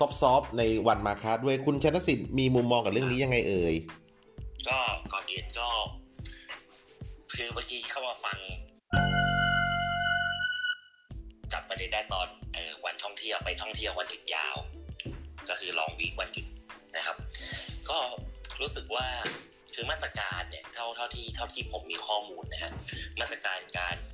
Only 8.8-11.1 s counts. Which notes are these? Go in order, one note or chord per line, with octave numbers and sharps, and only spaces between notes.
F#1 F#2 F5 F#6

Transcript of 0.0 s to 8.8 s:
ซอฟๆในวันมาคาด้วยคุณชนสิทธิ์มีมุมมองกับเรื่องนี้ยังไงเอ่ยก็ก่อนอื่นก็คือเมื่อกี้เข้ามาฟัง